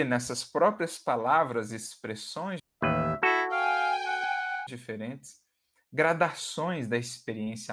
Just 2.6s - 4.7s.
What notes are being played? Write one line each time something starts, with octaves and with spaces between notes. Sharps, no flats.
A1 D#2 B4 E5
E4 F#4 A4
F5 G5 G#5
F#5